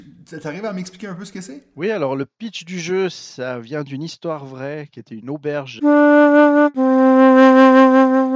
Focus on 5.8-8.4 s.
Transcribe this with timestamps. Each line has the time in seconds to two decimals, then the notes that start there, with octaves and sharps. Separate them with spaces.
5.82 D4
6.76 C4